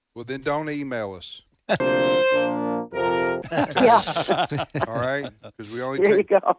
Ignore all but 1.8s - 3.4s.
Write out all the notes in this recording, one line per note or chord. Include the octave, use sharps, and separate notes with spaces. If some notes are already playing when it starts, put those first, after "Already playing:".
Already playing: D2 C3 F3 A#3 D4 C5
A#2 F3 A#3 D4
F2 C3 F3 A#4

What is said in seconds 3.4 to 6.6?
Yeah. All right, because we only There you take, go.